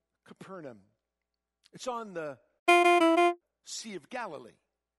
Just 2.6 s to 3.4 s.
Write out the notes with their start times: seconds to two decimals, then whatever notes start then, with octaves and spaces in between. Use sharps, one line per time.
2.68 F4
2.84 F4
3.00 E4
3.17 F4